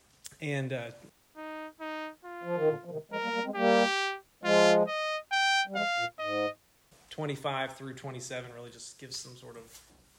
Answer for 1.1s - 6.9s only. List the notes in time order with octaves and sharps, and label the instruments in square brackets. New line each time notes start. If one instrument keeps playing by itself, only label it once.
[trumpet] D#4
D#4
F4
[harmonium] F3
D#3
A#2 D3
F3
C3 D#3
[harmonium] F3 G#3 [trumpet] A#4
[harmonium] G3 A#3
G3 A#3
G#3 C4
[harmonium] G3 A#3 [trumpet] G4
[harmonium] F3 G#3 [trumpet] F4
[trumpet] D#5
G5
[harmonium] G3
[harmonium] F3 G#3 [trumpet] F5
[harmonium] A#2
[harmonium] G#2 [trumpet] D#5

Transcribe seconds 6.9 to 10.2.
25 through 27 really just gives some sort of